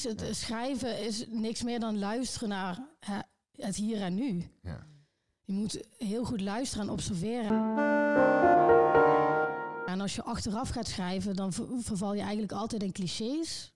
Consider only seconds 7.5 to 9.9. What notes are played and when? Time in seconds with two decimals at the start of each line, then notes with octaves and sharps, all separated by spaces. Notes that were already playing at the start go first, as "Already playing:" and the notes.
Already playing: A3
7.76 D4
8.16 D#3 C4
8.42 F4
8.56 D#3
8.69 A#4
8.94 D3 A#4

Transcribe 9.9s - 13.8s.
En als je achteraf gaat schrijven, dan verval je eigenlijk altijd in clichés.